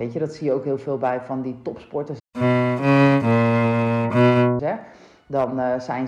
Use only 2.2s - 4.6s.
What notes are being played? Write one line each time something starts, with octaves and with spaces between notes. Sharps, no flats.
B2
C#3
A#2
B2